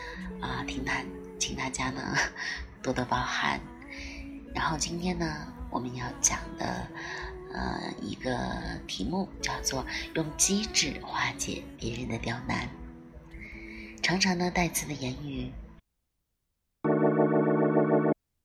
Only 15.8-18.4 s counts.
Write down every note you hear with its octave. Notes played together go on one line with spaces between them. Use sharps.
D#3 A3 D4 F#4